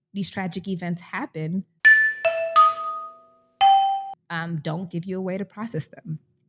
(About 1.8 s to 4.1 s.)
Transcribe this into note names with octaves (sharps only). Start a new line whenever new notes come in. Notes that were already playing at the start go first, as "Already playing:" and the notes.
A6
E5
D#6
G5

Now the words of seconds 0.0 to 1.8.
these tragic events happen,